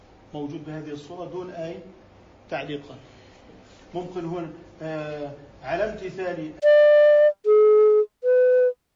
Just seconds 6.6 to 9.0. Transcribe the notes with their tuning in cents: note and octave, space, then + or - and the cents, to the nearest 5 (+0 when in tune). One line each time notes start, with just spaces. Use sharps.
D5 +20
G#4 +45
B4 +30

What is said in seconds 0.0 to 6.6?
موجود بهذه الصورة دون أي تعليقات ممكن هنا آه على امتثال